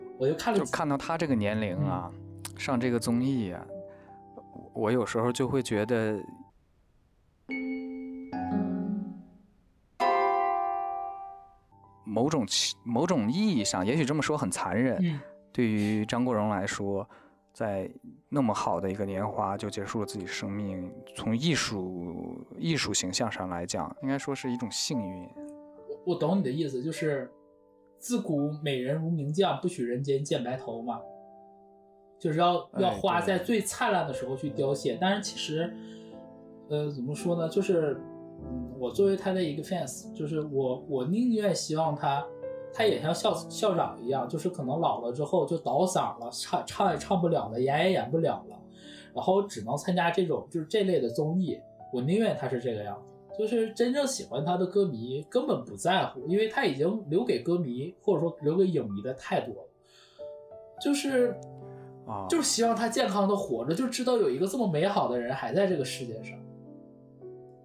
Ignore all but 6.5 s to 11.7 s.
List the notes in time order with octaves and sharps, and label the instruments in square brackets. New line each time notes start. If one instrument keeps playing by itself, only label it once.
[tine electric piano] C4 A4 C#7
F#2 C4 F#5 G#5
F3 F#3 G#3 C4
[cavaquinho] F4 G4 C5 B5